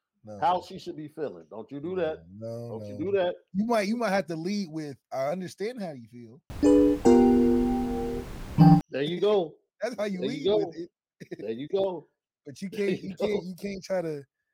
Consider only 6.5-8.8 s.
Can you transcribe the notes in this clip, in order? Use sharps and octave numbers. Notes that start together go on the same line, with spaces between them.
D4 G#4 B4
B3 F4 G4 A#4 G5
D#3 F3 D4 G5 G#5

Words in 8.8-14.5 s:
There you go. That's how you there lead you with it. there you go. But you can't you, you can't you can't try to